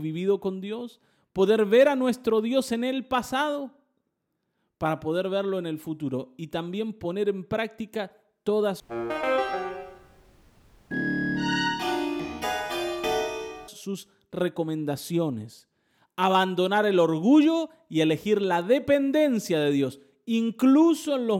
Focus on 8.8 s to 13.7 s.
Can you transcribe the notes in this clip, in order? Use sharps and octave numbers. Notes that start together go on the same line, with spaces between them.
A#2
D#4
C4
G4
F#3
D1 G#6
A#5 F#6
D4 D#4 F4 F#4
D#2
G#4 B4 D#5 F5 F#5 A#5
F4 D5 D#5 G5
D#4 F#4 G4 A4 D#5 E5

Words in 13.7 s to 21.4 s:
sus recomendaciones. Abandonar el orgullo y elegir la dependencia de Dios, incluso en los